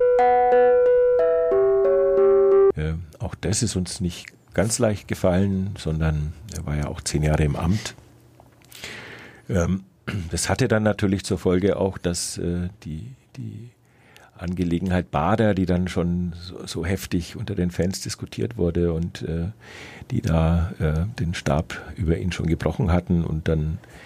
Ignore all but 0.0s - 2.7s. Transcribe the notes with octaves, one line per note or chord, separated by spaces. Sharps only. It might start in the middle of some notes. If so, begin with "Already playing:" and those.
Already playing: B4
F#5
B4
B4
E5
G4
C#5
G4
G4